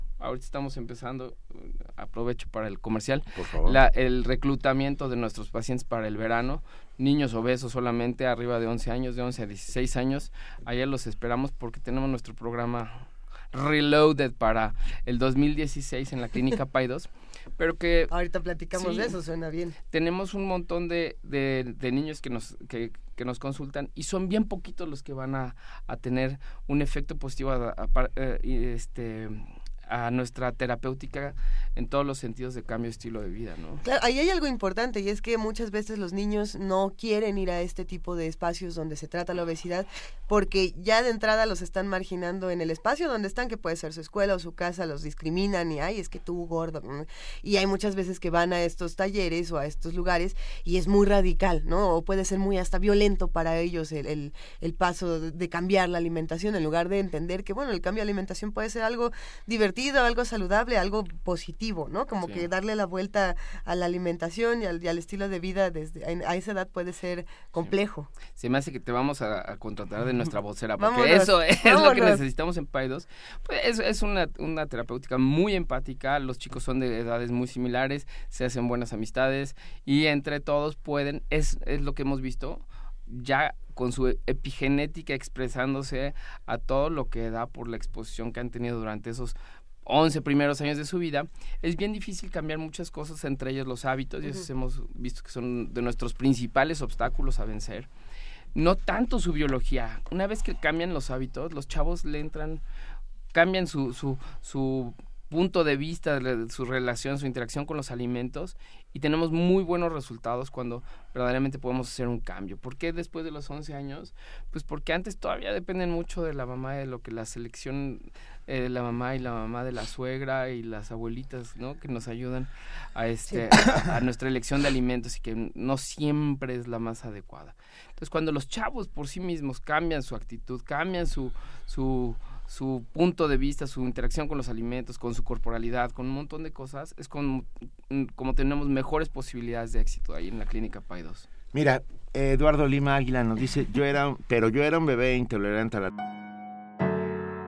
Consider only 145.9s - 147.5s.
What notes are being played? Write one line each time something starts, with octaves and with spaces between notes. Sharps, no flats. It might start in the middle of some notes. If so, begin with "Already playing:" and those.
Already playing: G#2
F#5
F#2 D3 F#3 A3 E5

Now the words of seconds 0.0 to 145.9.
Ahorita estamos empezando, eh, aprovecho para el comercial, Por favor. la- el reclutamiento de nuestros pacientes para el verano, niños obesos solamente arriba de 11 años, de 11 a 16 años, allá los esperamos porque tenemos nuestro programa Reloaded para el 2016 en la clínica Paidos, pero que Ahorita platicamos Sí. de eso, suena bien. tenemos un montón de, de- de niños que nos, que, que nos consultan y son bien poquitos los que van a, a tener un efecto positivo a, eh, este, a nuestra terapéutica en todos los sentidos de cambio de estilo de vida, ¿no? Claro, ahí hay algo importante y es que muchas veces los niños no quieren ir a este tipo de espacios donde se trata la obesidad porque ya de entrada los están marginando en el espacio donde están, que puede ser su escuela o su casa, los discriminan y, ay, es que tú gordo. mm". Y hay muchas veces que van a estos talleres o a estos lugares y es muy radical, ¿no? O puede ser muy hasta violento para ellos el, el, el paso de cambiar la alimentación en lugar de entender que, bueno, el cambio de alimentación puede ser algo divertido, algo saludable, algo positivo, ¿no? Como Sí. que darle la vuelta a la alimentación y al, y al estilo de vida desde a, a esa edad puede ser complejo. Se me hace que te vamos a, a contratar de nuestra vocera, porque Vámonos, eso es lo que necesitamos en Paidos. Pues es, es una, una terapéutica muy empática, los chicos son de edades muy similares, se hacen buenas amistades y entre todos pueden, es, es lo que hemos visto, ya con su epigenética expresándose a todo lo que da por la exposición que han tenido durante esos 11 primeros años de su vida, es bien difícil cambiar muchas cosas, entre ellos los hábitos, y esos hemos visto que son de nuestros principales obstáculos a vencer. No tanto su biología. Una vez que cambian los hábitos, los chavos le entran, cambian su, su, su punto de vista, su relación, su interacción con los alimentos y tenemos muy buenos resultados cuando verdaderamente podemos hacer un cambio. ¿Por qué después de los 11 años? Pues porque antes todavía dependen mucho de la mamá, de lo que la selección eh, la mamá y la mamá de la suegra y las abuelitas, ¿no? Que nos ayudan a, este, a, a nuestra elección de alimentos y que no siempre es la más adecuada. Entonces, cuando los chavos por sí mismos cambian su actitud, cambian su, su, su punto de vista, su interacción con los alimentos, con su corporalidad, con un montón de cosas, es como, como tenemos mejores posibilidades de éxito ahí en la clínica PAI2. Mira, Eduardo Lima Águila nos dice, yo era, pero yo era un bebé intolerante a la